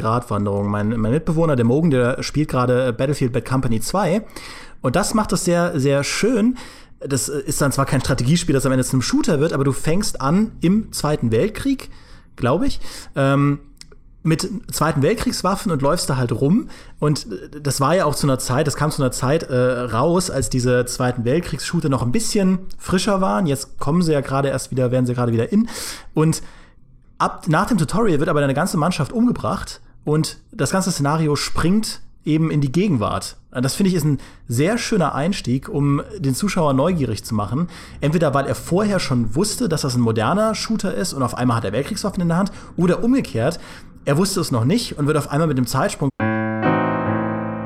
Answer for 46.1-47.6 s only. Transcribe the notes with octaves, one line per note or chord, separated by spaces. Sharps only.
A2
E3 C4 D#4 F#4
A2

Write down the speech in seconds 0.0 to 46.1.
Gratwanderung. Mein, mein Mitbewohner, der Mogen, der spielt gerade Battlefield Bad Company 2 und das macht das sehr, sehr schön. Das ist dann zwar kein Strategiespiel, das am Ende zu einem Shooter wird, aber du fängst an im Zweiten Weltkrieg, glaube ich. Ähm, mit Zweiten Weltkriegswaffen und läufst da halt rum. Und das war ja auch zu einer Zeit, das kam zu einer Zeit äh, raus, als diese Zweiten Weltkriegsshooter noch ein bisschen frischer waren. Jetzt kommen sie ja gerade erst wieder, werden sie gerade wieder in. Und ab nach dem Tutorial wird aber deine ganze Mannschaft umgebracht und das ganze Szenario springt eben in die Gegenwart. Das finde ich ist ein sehr schöner Einstieg, um den Zuschauer neugierig zu machen. Entweder weil er vorher schon wusste, dass das ein moderner Shooter ist und auf einmal hat er Weltkriegswaffen in der Hand, oder umgekehrt, er wusste es noch nicht und wird auf einmal mit dem Zeitsprung